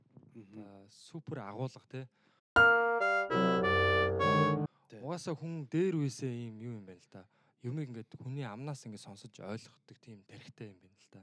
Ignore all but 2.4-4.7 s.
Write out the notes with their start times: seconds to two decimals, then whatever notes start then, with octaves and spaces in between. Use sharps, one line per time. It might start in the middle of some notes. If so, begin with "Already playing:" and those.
2.56 A#3 F6
3.00 G3 F5
3.30 C2 C3 F#3 E4
3.63 F#2 D5
4.20 D3 D#3 G#3 C#5